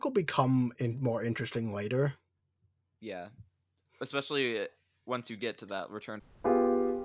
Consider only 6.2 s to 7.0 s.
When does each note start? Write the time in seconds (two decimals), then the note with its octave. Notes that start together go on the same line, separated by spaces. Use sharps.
6.44 B3 F4 G4 G#4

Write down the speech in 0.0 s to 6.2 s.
will become in, more interesting later. Yeah, especially once you get to that Return